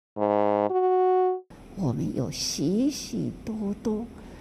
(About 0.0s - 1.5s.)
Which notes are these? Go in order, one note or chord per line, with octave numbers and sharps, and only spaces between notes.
G#2
F#4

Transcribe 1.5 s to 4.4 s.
我们有许许多多